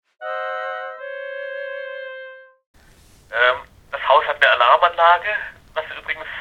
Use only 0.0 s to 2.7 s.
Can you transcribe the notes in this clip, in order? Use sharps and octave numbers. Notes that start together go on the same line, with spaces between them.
C5 D#5 F#5 E6
C5 C#5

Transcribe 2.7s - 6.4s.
Ähm, das Haus hat eine Alarmanlage, was übrigens